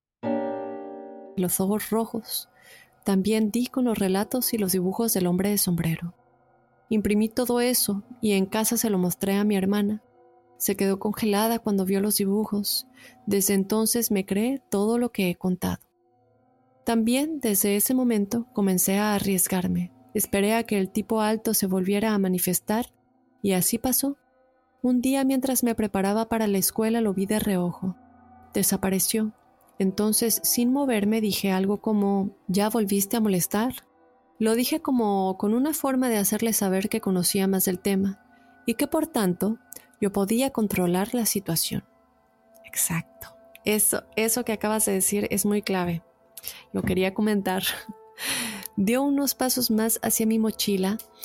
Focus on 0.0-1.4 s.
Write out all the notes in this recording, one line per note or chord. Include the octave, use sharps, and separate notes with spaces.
A#3 C#4 D4 G4